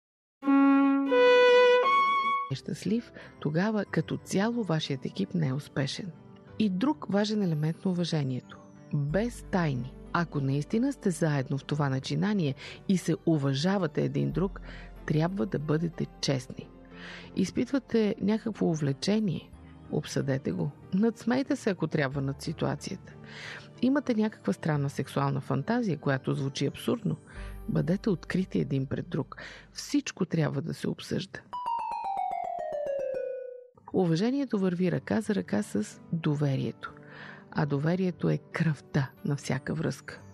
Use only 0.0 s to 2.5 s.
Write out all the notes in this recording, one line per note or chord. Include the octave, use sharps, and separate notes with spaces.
C#4
B4
C#6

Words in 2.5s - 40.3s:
е щастлив, тогава като цяло вашият екип не е успешен. И друг важен елемент на уважението– без тайни. Ако наистина сте заедно в това начинание и се уважавате един друг, трябва да бъдете честни. Изпитвате някакво увлечение, обсъдете го. Надсмейте се, ако трябва над ситуацията. Имате някаква странна сексуална фантазия, която звучи абсурдно. Бъдете открити един пред друг. Всичко трябва да се обсъжда. Уважението върви ръка за ръка с доверието. А доверието е кръвта на всяка връзка